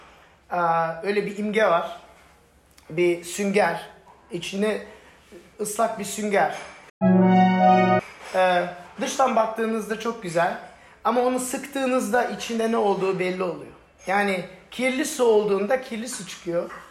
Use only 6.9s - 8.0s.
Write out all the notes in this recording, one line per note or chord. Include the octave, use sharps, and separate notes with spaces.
A#2 F#3 E5 G#5
F#5 A#5
D#5 F#5